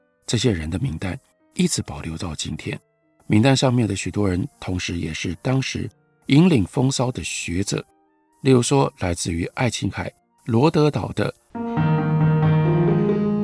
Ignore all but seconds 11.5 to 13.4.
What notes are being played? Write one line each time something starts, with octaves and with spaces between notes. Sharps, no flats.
A#3
D#3
D#3
D#3
D#3
F3
G#3
G#3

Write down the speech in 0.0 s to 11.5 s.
这些人的名单一直保留到今天。名单上面的许多人，同时也是当时引领风骚的学者。例如说，来自于爱琴海罗德岛的